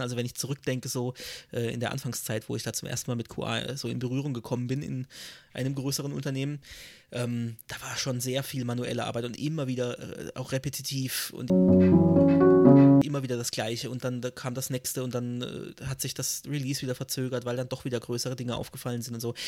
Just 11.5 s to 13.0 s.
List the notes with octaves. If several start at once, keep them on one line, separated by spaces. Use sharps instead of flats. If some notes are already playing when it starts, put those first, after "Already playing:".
Already playing: F#3 C#4
F#2
E3
C#4
F#4
C#3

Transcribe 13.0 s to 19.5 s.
immer wieder das Gleiche. Und dann da kam das nächste und dann äh, hat sich das Release wieder verzögert, weil dann doch wieder größere Dinge aufgefallen sind und so.